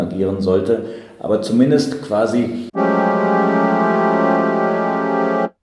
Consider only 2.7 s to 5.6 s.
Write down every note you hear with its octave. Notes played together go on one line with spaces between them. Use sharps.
F3 F#3 G#3 A3 C#4 G4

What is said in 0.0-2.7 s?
agieren sollte, aber zumindest quasi